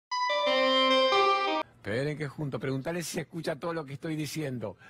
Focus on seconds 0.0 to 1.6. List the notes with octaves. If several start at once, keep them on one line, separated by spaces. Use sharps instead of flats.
B5
D5
C4
C5
G4
D#4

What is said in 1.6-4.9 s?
Esperen que junto. Preguntarle si se escucha todo lo que estoy diciendo.